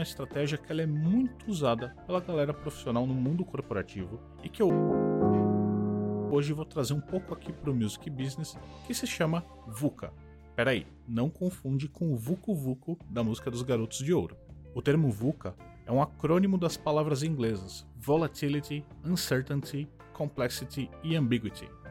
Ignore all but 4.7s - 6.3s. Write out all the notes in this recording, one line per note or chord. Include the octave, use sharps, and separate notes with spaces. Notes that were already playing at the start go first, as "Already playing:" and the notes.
Already playing: D#3 G#3 C4 F4
D#3 G#3 C4 F4
G#2 F3 G#3 D#4 F#4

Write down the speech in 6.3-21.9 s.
hoje vou trazer um pouco aqui para o Music Business, que se chama VUCA. Peraí, não confunde com o Vucu Vucu da música dos Garotos de Ouro. O termo VUCA é um acrônimo das palavras inglesas Volatility, Uncertainty, Complexity e Ambiguity.